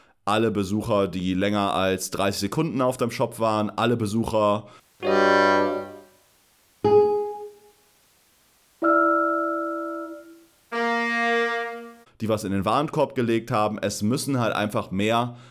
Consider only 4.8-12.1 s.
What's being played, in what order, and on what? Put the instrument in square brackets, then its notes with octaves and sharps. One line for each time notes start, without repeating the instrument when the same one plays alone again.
[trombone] G2 [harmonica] G3 [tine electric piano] F#4 C#5 D#5
[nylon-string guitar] G#4
[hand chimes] E4 D5 E5 E6 F6
[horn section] A#3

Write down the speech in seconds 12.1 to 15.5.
die was in den Warenkorb gelegt haben. Es müssen halt einfach mehr